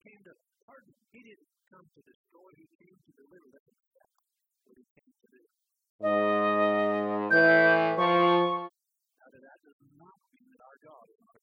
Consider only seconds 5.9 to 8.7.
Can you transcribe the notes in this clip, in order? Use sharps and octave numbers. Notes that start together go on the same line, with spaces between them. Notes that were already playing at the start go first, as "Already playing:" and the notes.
G#2 D#5
A2 E3 G6
F3 C#6